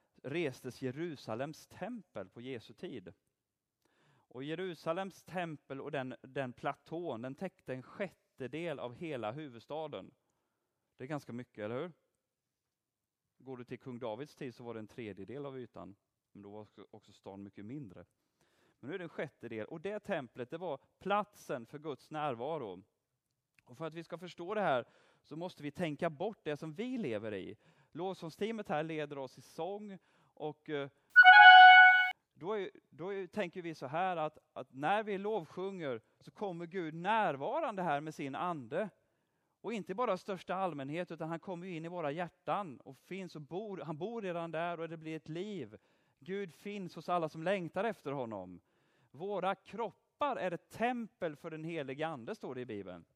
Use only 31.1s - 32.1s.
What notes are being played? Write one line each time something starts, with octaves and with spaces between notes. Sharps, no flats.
F#6
F#5
G#5
F#5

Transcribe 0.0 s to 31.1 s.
restes Jerusalems tempel på Jesu tid. Och Jerusalems tempel och den, den platån, den täckte en sjättedel av hela huvudstaden. Det är ganska mycket, eller hur? Går du till kung Davids tid så var det en tredjedel av ytan, men då var också stan mycket mindre. Men nu är det en sjättedel och det templet det var platsen för Guds närvaro. Och för att vi ska förstå det här så måste vi tänka bort det som vi lever i. Lovsångsteamet här leder oss i sång och eh,